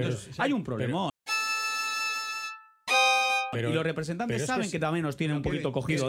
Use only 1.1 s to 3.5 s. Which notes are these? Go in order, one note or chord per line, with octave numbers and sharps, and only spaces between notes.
A5 E6
C5 G5 D#6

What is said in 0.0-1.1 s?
Pero- Entonces, sí, hay un pero- problemón.